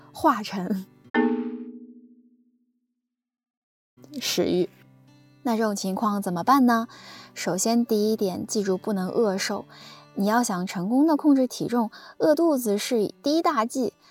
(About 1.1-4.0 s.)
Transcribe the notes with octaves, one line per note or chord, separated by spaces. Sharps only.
A#3 B3 D#4 G#4 A4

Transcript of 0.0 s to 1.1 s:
化成